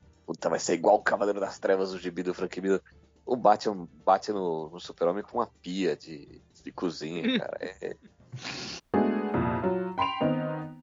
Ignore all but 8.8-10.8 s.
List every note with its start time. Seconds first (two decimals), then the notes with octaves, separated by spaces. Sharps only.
8.94 G#3 A3 B3 D4 F#4 G#4
9.34 C2 F2 A#2
9.62 F#3 F4
9.98 G5 B5 C6 D7 F7
10.21 D#3 B3 C4 D#4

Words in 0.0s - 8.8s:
Puta, vai ser igual o Cavaleiro das Trevas do gibi do Frank Miller. O Batman bate no, no Super-Homem com uma pia de, de cozinha, cara. É, é-